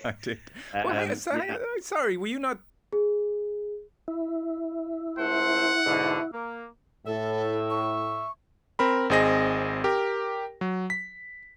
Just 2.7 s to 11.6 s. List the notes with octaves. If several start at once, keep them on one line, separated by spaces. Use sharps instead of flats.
G#4
E4
C#2 A3 C5 F#5
G#2 B2 D3
A#3
A2 A4 E5
C#6
C4 A#4 B5
G#1 C4 G#4 D#5 A#6
G4 A#4
F#3
B6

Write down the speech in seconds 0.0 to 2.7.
I did. Um, well, sorry, yeah. sorry, were you not?